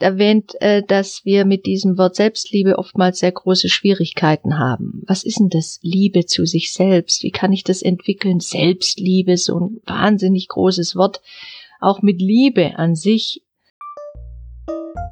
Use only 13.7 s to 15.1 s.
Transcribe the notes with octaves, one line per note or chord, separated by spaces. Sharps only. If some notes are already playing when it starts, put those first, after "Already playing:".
D6
D5
A#1
E4 D5 D#5
G1 E2 F5